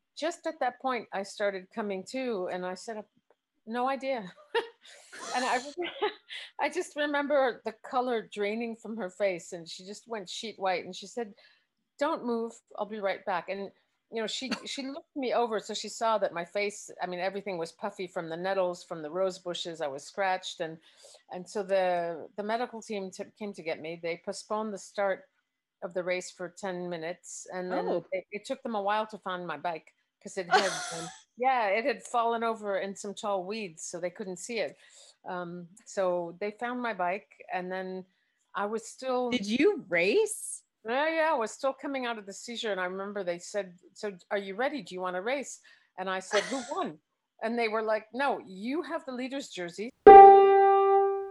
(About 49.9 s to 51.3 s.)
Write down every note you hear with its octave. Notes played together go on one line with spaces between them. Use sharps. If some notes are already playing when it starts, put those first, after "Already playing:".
G4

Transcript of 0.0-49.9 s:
just at that point, I started coming to, and I said, No idea. and I, I just remember the color draining from her face, and she just went sheet white. And she said, "Don't move. I'll be right back." And you know, she she looked me over, so she saw that my face. I mean, everything was puffy from the nettles, from the rose bushes. I was scratched, and and so the the medical team t- came to get me. They postponed the start of the race for ten minutes, and then Oh. it, it took them a while to find my bike because it had. um, yeah, it had fallen over in some tall weeds, so they couldn't see it. Um, so they found my bike, and then I was still, Did you race? Yeah, yeah, I was still coming out of the seizure. And I remember they said, "So, are you ready? Do you want to race?" And I said, "Who won?" And they were like, "No, you have the leader's jersey.